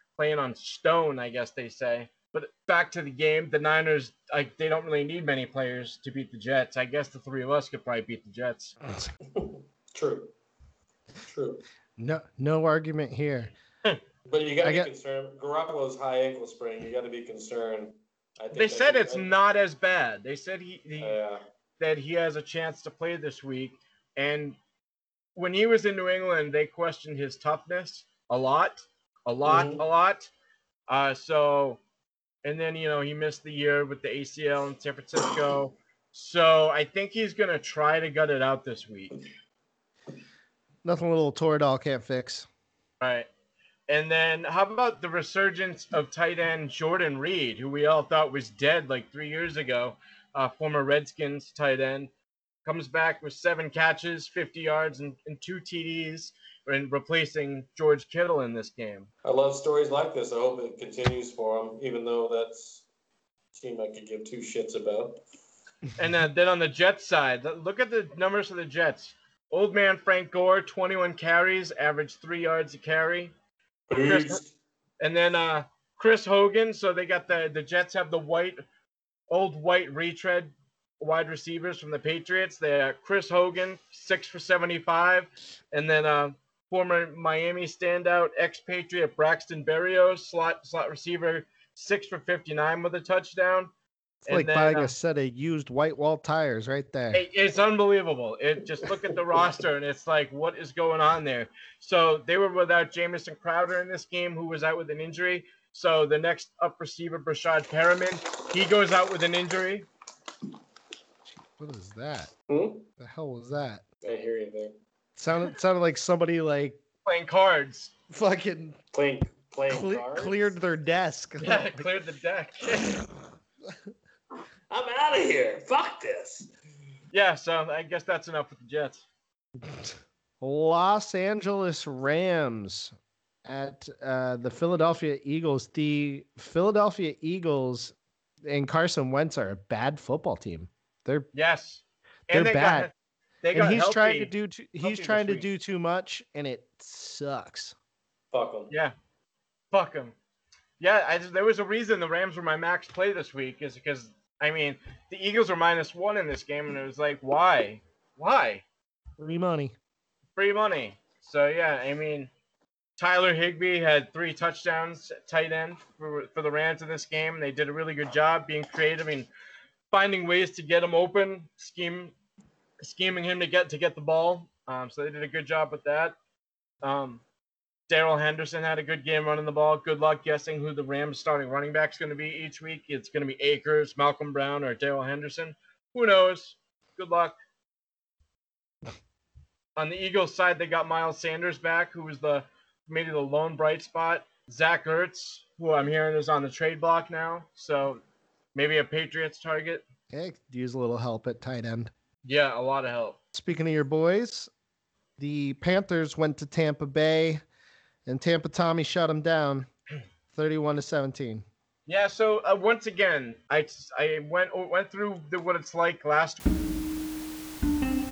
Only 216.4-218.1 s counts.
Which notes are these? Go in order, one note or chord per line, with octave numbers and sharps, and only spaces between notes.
D#4
D4
C4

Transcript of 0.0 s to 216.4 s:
playing on stone, I guess they say. But back to the game, the Niners, like they don't really need many players to beat the Jets. I guess the three of us could probably beat the Jets. True. True. No, no argument here. But you got to be get- concerned. Garoppolo's high ankle sprain. You got to be concerned. I think They said he- it's not as bad. They said he, he Yeah. that he has a chance to play this week. And when he was in New England, they questioned his toughness a lot, a lot, Mhm. a lot. Uh, so, and then you know he missed the year with the ACL in San Francisco. So I think he's gonna try to gut it out this week. Nothing a little Toradol can't fix. Right. And then how about the resurgence of tight end Jordan Reed, who we all thought was dead like three years ago, uh, former Redskins tight end, comes back with seven catches, 50 yards, and, and two TDs, and replacing George Kittle in this game. I love stories like this. I hope it continues for him, even though that's a team I could give two shits about. And then, then on the Jets side, look at the numbers for the Jets. Old man Frank Gore, 21 carries, averaged three yards a carry. Peace. And then uh, Chris Hogan. So they got the the Jets have the white, old white retread wide receivers from the Patriots. They uh, Chris Hogan six for seventy five, and then uh, former Miami standout expatriate Braxton Berrios slot slot receiver six for fifty nine with a touchdown. It's like And then, buying uh, a set of used white wall tires right there. It- It's unbelievable. It just look at the roster and it's like, what is going on there? So they were without Jamison Crowder in this game, who was out with an injury. So the next up receiver, Breshad Perriman, he goes out with an injury. What is that? Hmm? The hell was that? I hear you there. Sounded sounded like somebody like Playing cards. fucking Playing, playing cle- cards? cleared their desk. Yeah, cleared the deck. I'm out of here. Fuck this. yeah, so I guess that's enough with the Jets. Los Angeles Rams at uh, the Philadelphia Eagles. The Philadelphia Eagles and Carson Wentz are a bad football team. They're Yes. They're they bad. Got, and he's healthy. trying to do too, he's trying to do too much, and it sucks. Fuck them. Yeah. Fuck them. Yeah, I there was a reason the Rams were my max play this week is because I mean the Eagles were minus one in this game, and it was like, why, why? Free money. Free money. So yeah, I mean, Tyler Higbee had three touchdowns, tight end for for the Rams in this game. They did a really good job being creative and finding ways to get him open, scheme, scheming him to get to get the ball. Um, so they did a good job with that. Um, Darrell Henderson had a good game running the ball. Good luck guessing who the Rams starting running back is going to be each week. It's going to be Akers, Malcolm Brown, or Darrell Henderson. Who knows? Good luck. On the Eagles side, they got Miles Sanders back, who was the maybe the lone bright spot. Zach Ertz, who I'm hearing is on the trade block now, so maybe a Patriots target. Could use a little help at tight end. Yeah, a lot of help. Speaking of your boys, the Panthers went to Tampa Bay, and Tampa Tommy shut them down, thirty-one to seventeen. Yeah, so uh, once again, I, I went went through the, what it's like last